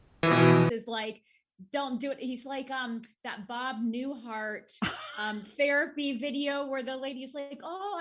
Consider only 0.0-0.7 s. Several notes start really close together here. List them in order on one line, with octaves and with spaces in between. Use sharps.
E3 F3 B2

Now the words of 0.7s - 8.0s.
is like, don't do it. He's like um, that Bob Newhart um, therapy video where the lady's like, "Oh,